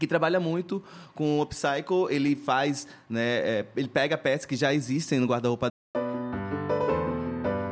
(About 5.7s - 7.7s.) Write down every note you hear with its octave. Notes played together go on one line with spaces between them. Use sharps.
B2 B4 D5
B2
G2
D3
A3 B4 D5
B4
E2 A4 C5
B2
B2
G2 B4 D5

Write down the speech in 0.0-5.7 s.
que trabalha muito com o upcycle, ele faz, né, é, ele pega peças que já existem no guarda-roupa